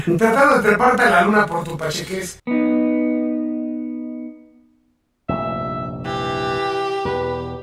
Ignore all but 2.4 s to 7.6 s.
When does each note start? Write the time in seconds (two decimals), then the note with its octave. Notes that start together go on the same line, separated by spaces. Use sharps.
2.47 B3 D#4
5.29 F1 A#1 G2 E5
6.05 E3 G4
7.05 E2 B2 B4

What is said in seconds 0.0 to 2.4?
Tratando de treparte a la luna por tu pacheques.